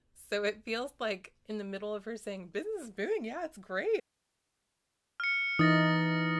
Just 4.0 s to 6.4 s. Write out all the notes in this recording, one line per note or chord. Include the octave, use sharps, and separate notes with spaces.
F6 C#7
E3 D#4 D#6 A6 A#6